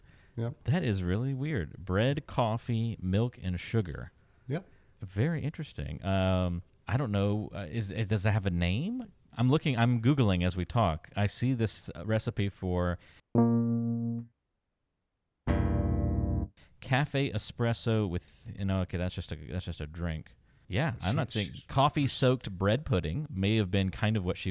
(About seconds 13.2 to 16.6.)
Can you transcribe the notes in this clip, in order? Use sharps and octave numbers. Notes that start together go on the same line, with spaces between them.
A#2 A#3
B1 E2 G2 A#2